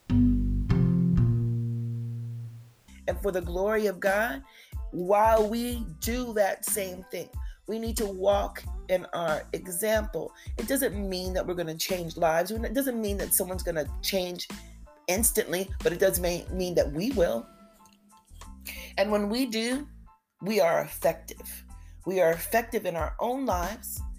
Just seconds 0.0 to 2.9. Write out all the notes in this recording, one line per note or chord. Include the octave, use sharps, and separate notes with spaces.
G1
C3 F3
A#2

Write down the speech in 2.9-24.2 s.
and for the glory of God while we do that same thing. We need to walk in our example. It doesn't mean that we're going to change lives. It doesn't mean that someone's going to change instantly, but it does mean that we will. And when we do, we are effective. We are effective in our own lives,